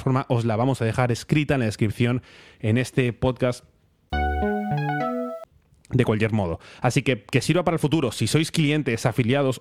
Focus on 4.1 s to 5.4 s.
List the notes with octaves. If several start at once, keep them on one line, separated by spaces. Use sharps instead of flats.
D2 F#5
G#3
D3
G#5
F#5
B3 E5